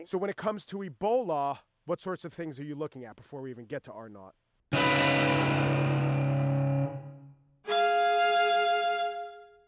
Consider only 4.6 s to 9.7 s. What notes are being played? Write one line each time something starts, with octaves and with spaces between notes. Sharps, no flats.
C#3 D#4 B4
G#4 F5